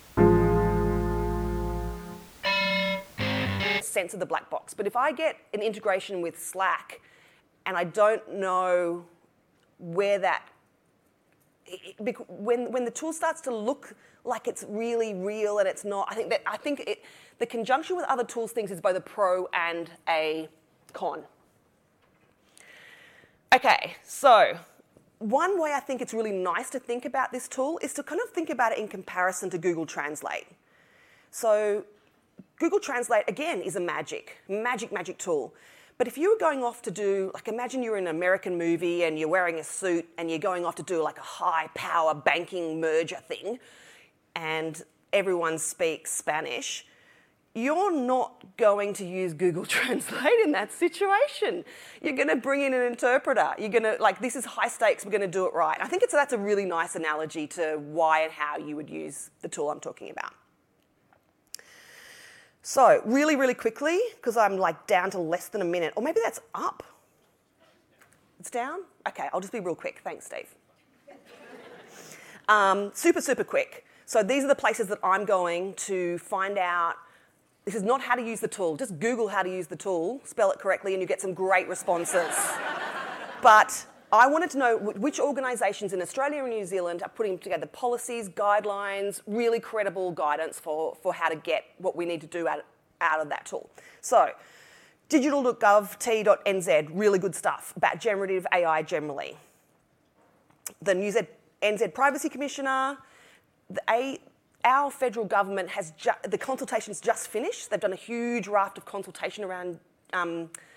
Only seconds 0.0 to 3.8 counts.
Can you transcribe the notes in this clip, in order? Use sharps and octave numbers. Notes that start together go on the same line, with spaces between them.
A1 F3 G#3
D5 B5
G#2 C4
G2
G3 G#4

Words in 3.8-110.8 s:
sense of the black box. But if I get an integration with Slack and I don't know where that, when, when the tool starts to look like it's really real and it's not, I think that I think it, the conjunction with other tools things is both a pro and a con. Okay, so one way I think it's really nice to think about this tool is to kind of think about it in comparison to Google Translate. So Google Translate, again, is a magic, magic, magic tool. But if you were going off to do, like, imagine you're in an American movie and you're wearing a suit and you're going off to do like a high power banking merger thing and everyone speaks Spanish, you're not going to use Google Translate in that situation. You're going to bring in an interpreter. You're going to, like, this is high stakes, we're going to do it right. I think it's, that's a really nice analogy to why and how you would use the tool I'm talking about. So, really, really quickly, because I'm like down to less than a minute, or maybe that's up. It's down? Okay, I'll just be real quick. Thanks, Steve. Um, super, super quick. So, these are the places that I'm going to find out this is not how to use the tool. Just Google how to use the tool, spell it correctly, and you get some great responses. but I wanted to know which organisations in Australia and New Zealand are putting together policies, guidelines, really credible guidance for, for how to get what we need to do out, out of that tool. So, digital.govt.nz, really good stuff about generative AI generally. The New Z- NZ Privacy Commissioner, the A, our federal government has ju- the consultation's just finished. They've done a huge raft of consultation around um,